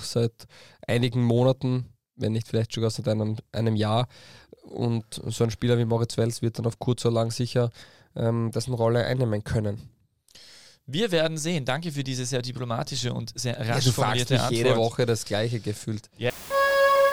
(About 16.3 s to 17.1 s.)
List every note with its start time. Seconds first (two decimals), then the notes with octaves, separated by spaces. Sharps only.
16.51 C#5